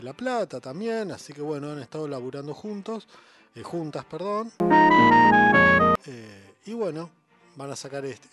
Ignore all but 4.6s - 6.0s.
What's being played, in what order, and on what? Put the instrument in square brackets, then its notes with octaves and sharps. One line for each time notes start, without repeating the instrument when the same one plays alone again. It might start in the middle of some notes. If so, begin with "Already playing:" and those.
Already playing: [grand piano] F3 G#3
[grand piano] D#4 [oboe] A#5
[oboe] B5
[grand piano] A#2
[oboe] A#5
[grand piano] G#3
[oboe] G#5
[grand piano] F2 [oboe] C#5
[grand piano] A#3 [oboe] D#5